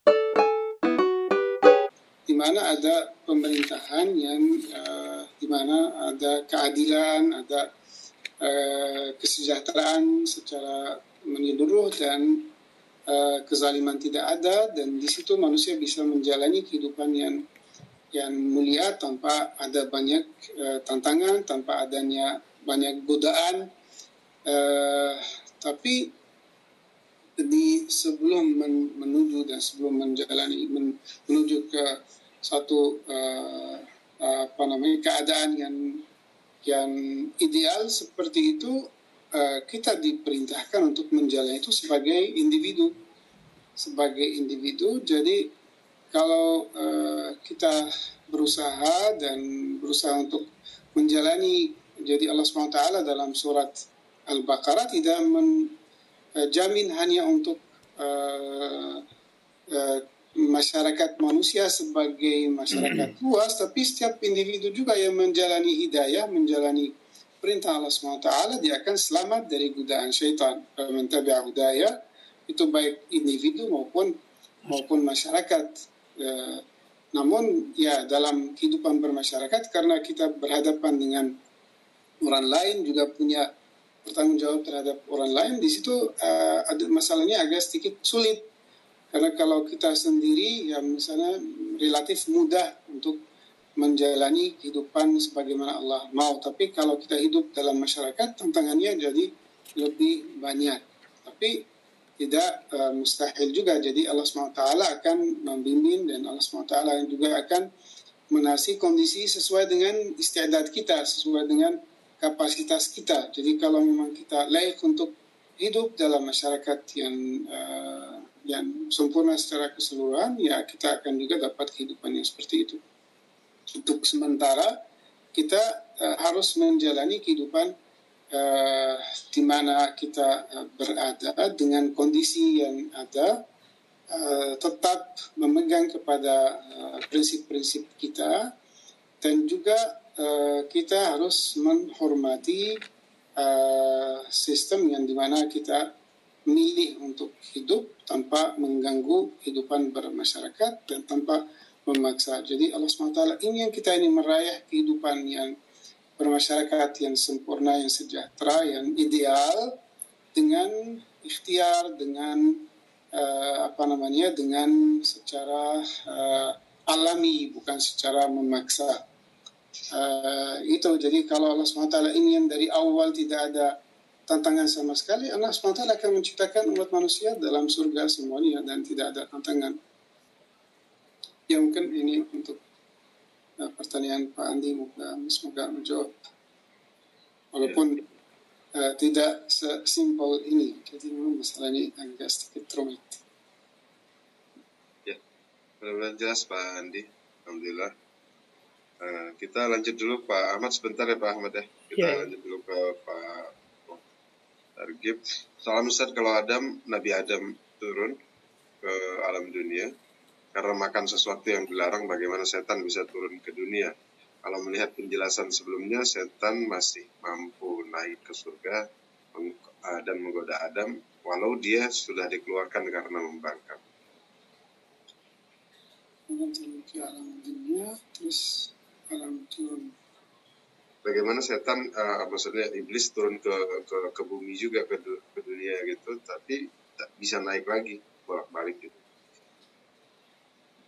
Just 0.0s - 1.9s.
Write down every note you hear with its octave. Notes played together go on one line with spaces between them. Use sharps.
A4 D5
A4 G#5
B3 E4
F#4
G4 B4
G4 G#4 B4 C#5